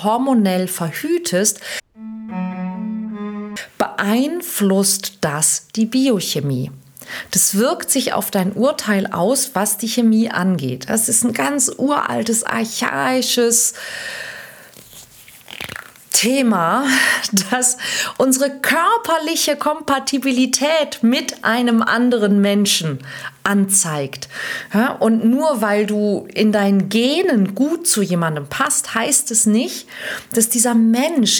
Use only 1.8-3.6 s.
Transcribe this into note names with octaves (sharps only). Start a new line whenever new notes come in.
A3
F#3
A3
G#3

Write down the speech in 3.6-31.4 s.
beeinflusst das die Biochemie. Das wirkt sich auf dein Urteil aus, was die Chemie angeht. Das ist ein ganz uraltes, archaisches Thema, dass unsere körperliche Kompatibilität mit einem anderen Menschen anzeigt. Ja, und nur weil du in deinen Genen gut zu jemandem passt, heißt es nicht, dass dieser Mensch